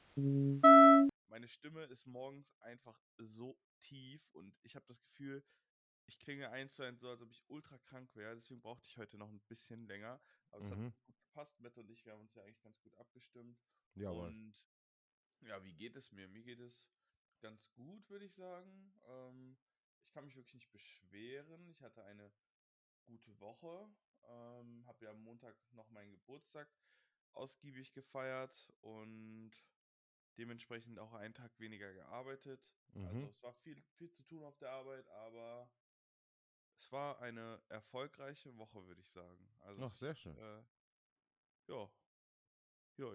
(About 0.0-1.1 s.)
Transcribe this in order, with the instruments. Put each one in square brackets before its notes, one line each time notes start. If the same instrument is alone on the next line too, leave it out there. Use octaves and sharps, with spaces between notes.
[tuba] C#3
[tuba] C#4 [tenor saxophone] E5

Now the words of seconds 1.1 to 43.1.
meine Stimme ist morgens einfach so tief und ich habe das Gefühl, ich klinge eins zu eins so, als ob ich ultra krank wäre. Deswegen brauchte ich heute noch ein bisschen länger. Aber es Mhm. hat gut gepasst. Mette und ich, wir haben uns ja eigentlich ganz gut abgestimmt. Jawohl. Und ja, wie geht es mir? Mir geht es ganz gut, würde ich sagen. Ähm, ich kann mich wirklich nicht beschweren. Ich hatte eine gute Woche. Ähm, habe ja am Montag noch meinen Geburtstag ausgiebig gefeiert und dementsprechend auch einen Tag weniger gearbeitet. Also Mhm. es war viel, viel zu tun auf der Arbeit, aber es war eine erfolgreiche Woche, würde ich sagen. Also Ach, sehr schön. äh, ja. Ja,